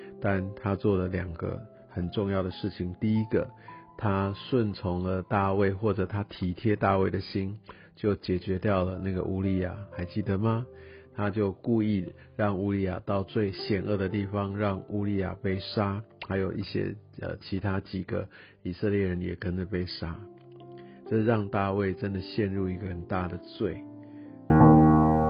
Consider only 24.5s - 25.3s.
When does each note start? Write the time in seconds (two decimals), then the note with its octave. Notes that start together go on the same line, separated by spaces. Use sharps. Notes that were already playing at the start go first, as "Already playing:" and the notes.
Already playing: D#2
24.60 D#2